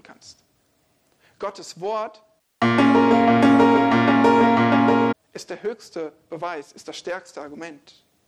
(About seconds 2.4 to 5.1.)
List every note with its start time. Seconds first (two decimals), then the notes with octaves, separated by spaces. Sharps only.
2.62 A#2
2.78 C#4
2.95 A#4
3.11 A#3
3.27 A#2
3.42 C#4
3.60 A#4
3.76 A#3
3.91 A#2
4.08 C#4
4.24 A#4
4.41 A#3
4.57 A#2
4.72 C#4
4.88 A#4